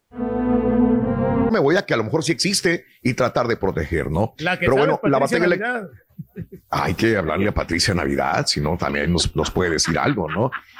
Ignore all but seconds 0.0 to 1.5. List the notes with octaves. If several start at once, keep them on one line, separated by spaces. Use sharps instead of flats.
A#1 A2 A3 B3
G1 F2 C3 A#3 C4